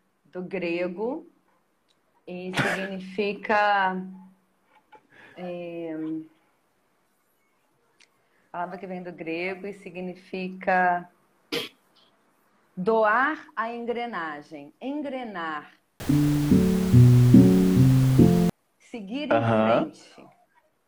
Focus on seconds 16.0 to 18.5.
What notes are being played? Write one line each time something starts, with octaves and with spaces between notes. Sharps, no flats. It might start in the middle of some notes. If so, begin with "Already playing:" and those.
D3
F#3 A3
B2
F#3 A3 C#4
C3
F3 A3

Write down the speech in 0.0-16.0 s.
do grego e significa é, palavra que vem do grego e significa doar a engrenagem, engrenar,